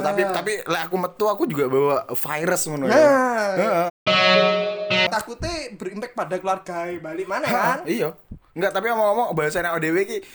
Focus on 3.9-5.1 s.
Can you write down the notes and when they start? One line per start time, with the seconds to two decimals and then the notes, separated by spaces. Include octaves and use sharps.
4.07 F#3 D#5
4.36 G#4
4.63 D#5
4.92 F#3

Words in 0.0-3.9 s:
Ya. Tapi tapi lah aku metu aku juga bawa virus ngono ya. Nah, Heeh.